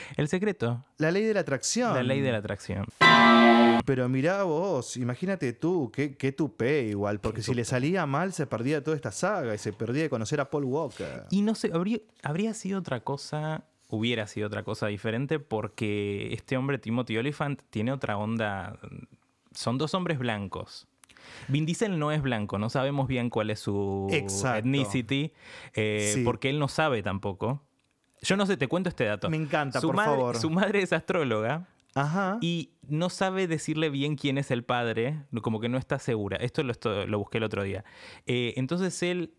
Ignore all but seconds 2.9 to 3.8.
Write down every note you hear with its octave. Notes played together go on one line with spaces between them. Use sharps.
A#2 E5 B5 C6 D6 G6 B6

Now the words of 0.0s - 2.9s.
El secreto. la ley de la atracción. La ley de la atracción.